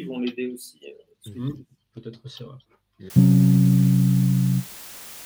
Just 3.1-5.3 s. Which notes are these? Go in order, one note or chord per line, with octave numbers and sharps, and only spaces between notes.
C3 F#3 C#4